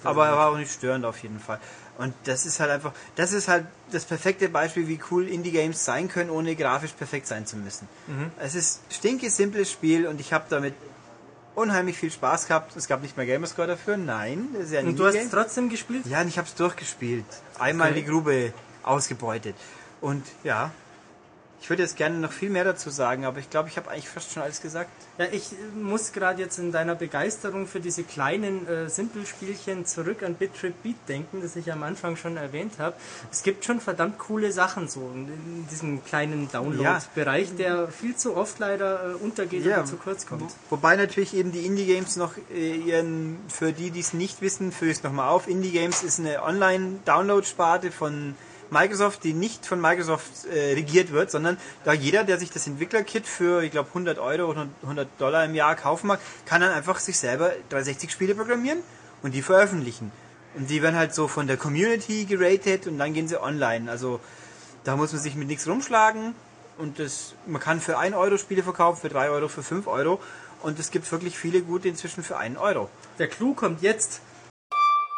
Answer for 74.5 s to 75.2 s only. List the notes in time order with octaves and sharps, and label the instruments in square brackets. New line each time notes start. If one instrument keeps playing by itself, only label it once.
[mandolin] D6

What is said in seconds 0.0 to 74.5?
aber er war auch nicht störend auf jeden Fall. Und das ist halt einfach, das ist halt das perfekte Beispiel, wie cool Indie-Games sein können, ohne grafisch perfekt sein zu müssen. Es ist stinke simples Spiel und ich habe damit unheimlich viel Spaß gehabt. Es gab nicht mehr Gamerscore dafür, nein, das ist ja Und du hast es trotzdem gespielt? Ja, und ich habe es durchgespielt. Einmal Okay. die Grube ausgebeutet. Und ja, ich würde jetzt gerne noch viel mehr dazu sagen, aber ich glaube, ich habe eigentlich fast schon alles gesagt. Ja, ich äh, muss gerade jetzt in deiner Begeisterung für diese kleinen äh, Simpelspielchen zurück an Bit Trip Beat denken, das ich am Anfang schon erwähnt habe. Es gibt schon verdammt coole Sachen so in, diesem kleinen Download-Bereich, der viel zu oft leider äh, untergeht oder zu kurz kommt. Wo, wobei natürlich eben die Indie-Games noch äh, ihren, für die, die es nicht wissen, führe ich es nochmal auf. Indie-Games ist eine Online-Download-Sparte von Microsoft, die nicht von Microsoft äh, regiert wird, sondern da jeder, der sich das Entwickler-Kit für, ich glaube, 100 Euro oder 100 Dollar im Jahr kaufen mag, kann dann einfach sich selber 360 Spiele programmieren und die veröffentlichen. Und die werden halt so von der Community geratet und dann gehen sie online. Also da muss man sich mit nichts rumschlagen und das, man kann für 1 Euro Spiele verkaufen, für 3 Euro, für 5 Euro und es gibt wirklich viele gute inzwischen für 1 Euro. Der Clou kommt jetzt.